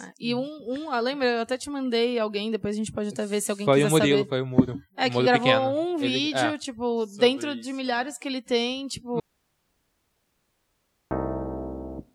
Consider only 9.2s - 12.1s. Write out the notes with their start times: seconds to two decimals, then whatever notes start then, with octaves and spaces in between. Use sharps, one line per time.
11.11 C2 A3 D#4